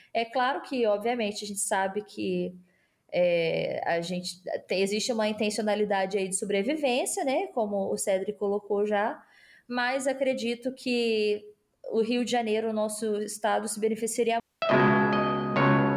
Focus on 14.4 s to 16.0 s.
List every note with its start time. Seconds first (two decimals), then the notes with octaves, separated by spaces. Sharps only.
14.62 E5
14.69 C#2 B2 G#3 D#5
15.13 D#5
15.56 C#2 B2 G#3 C#5